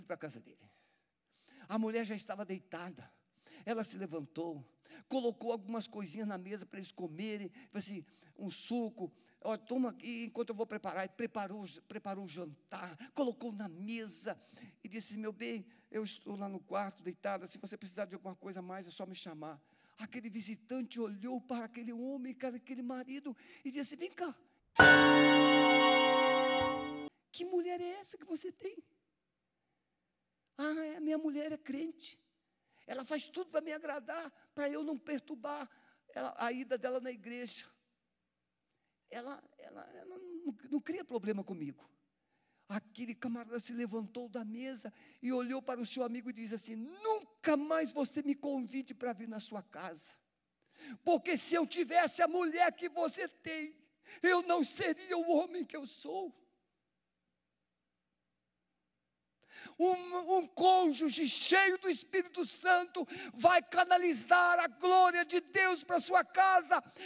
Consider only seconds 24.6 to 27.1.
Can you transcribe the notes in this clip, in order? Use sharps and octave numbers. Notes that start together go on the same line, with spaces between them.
D3 C4 F#5 A#5 C#6 F#6